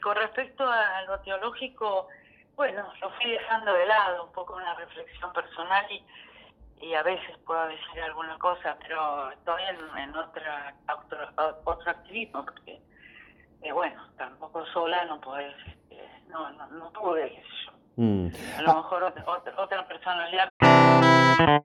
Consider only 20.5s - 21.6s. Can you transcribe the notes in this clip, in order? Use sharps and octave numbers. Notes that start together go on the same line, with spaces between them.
C3 E3 D4
E4
E3
D3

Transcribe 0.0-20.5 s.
con respecto a lo teológico, bueno, lo fui dejando de lado, un poco una reflexión personal y, y a veces puedo decir alguna cosa, pero estoy en, en otra, otro, otro activismo, porque, eh, bueno, tampoco sola no podés, este, no, no, no pude, qué sé yo. Mm. A lo mejor otra, otra, otra personalidad,